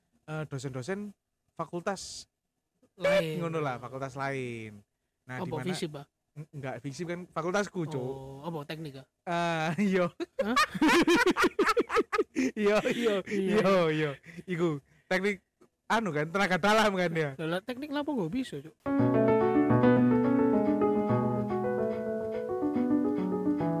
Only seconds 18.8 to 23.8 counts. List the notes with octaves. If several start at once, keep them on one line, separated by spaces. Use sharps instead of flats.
C#4
B2
A3
A4
F#4
D4
B2
B3
B3
A4
C#4
A4
G#3
D4
G#4
G#3
B2
G#3
G#3
F#4
B4
A3
A3
A3
A3
B4
F#4
D4
B3
D4
G#4
F#3
G#4
D4
E3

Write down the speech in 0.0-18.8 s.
eh, dosen-dosen fakultas lain. ngono lah, fakultas lain. Nah, di apa mana Pak? enggak fisip kan fakultasku, Cuk. Oh, apa teknik, ah? Ah, iya. Iya, iya, Iya. iya. Iku teknik anu kan tenaga dalam kan ya. Lah teknik lah apa gak bisa, Cuk?